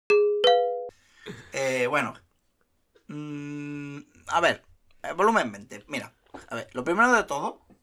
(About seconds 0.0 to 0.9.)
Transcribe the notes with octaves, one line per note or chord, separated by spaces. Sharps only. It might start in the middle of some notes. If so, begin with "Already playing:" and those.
G#4
B4 F5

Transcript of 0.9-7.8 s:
eh, bueno. Mm, a ver, eh, volumen 20. Mira, a ver, lo primero de todo,